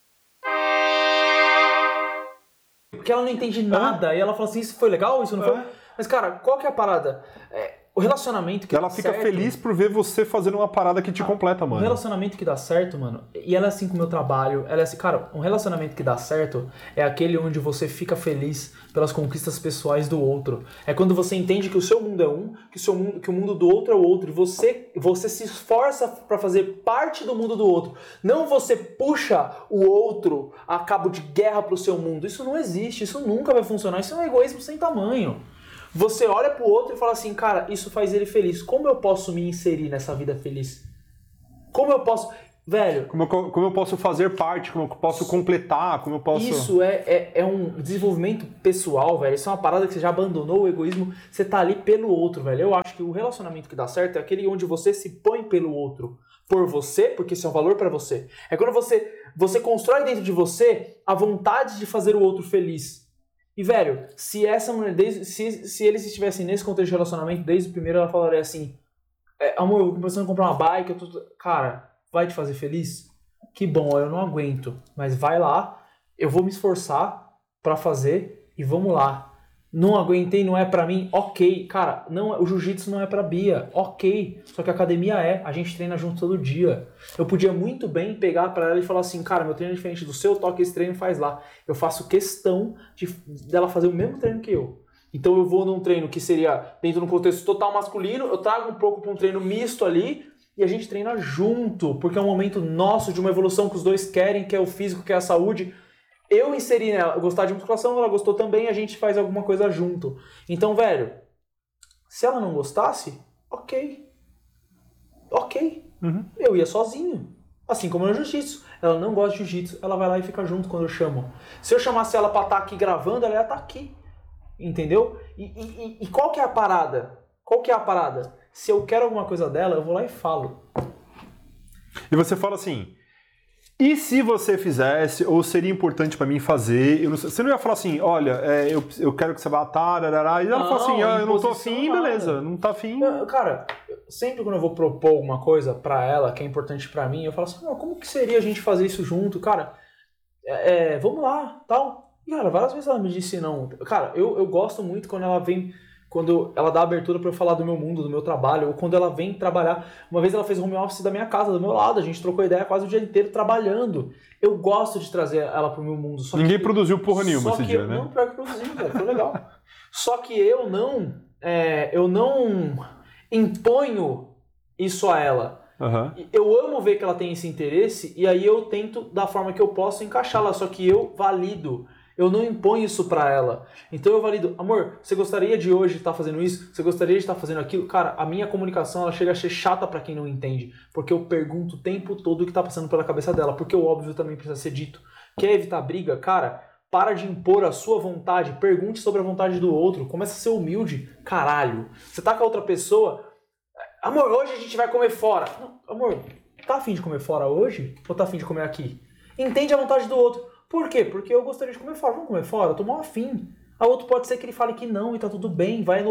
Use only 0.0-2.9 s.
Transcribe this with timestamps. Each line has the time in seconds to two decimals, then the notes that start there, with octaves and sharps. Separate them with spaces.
0.45 D#4 G4 C5